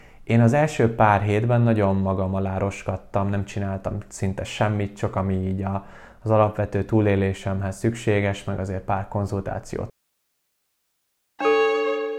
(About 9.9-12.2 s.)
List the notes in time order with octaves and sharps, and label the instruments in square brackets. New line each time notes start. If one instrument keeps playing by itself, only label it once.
[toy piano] D4 A4 [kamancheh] C#5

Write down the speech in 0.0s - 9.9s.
Én az első pár hétben nagyon magam alá roskadtam, nem csináltam szinte semmit, csak ami így a, az alapvető túlélésemhez szükséges, meg azért pár konzultációt